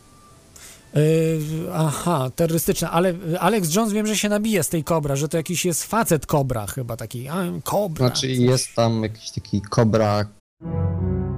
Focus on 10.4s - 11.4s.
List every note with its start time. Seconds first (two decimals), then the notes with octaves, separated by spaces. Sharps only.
10.64 G#1 F#2 C#3 E3
10.96 C2 C3 F#3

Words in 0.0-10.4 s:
Yy, aha, terrorystyczne, ale Alex Jones wiem, że się nabija z tej kobra, że to jakiś jest facet kobra chyba taki, a, kobra. Znaczy jest tam jakiś taki Cobra